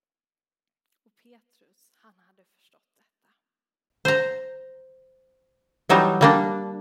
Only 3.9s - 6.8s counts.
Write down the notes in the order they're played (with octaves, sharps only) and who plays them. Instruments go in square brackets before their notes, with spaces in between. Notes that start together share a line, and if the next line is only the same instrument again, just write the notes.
[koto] C5 A#5
E3 F#3 G3 D#4
G3 A#3 D4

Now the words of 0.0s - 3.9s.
Och Petrus, han hade förstått detta.